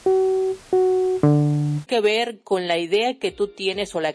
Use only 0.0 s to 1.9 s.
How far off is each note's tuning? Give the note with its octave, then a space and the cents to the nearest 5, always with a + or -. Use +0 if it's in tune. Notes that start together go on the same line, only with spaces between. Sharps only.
F#4 +40
F#4 +5
D3 +10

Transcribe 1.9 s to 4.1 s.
que ver con la idea que tú tienes o la